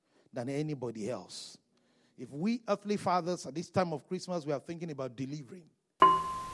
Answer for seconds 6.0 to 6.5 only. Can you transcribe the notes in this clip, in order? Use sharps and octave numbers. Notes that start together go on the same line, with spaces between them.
C6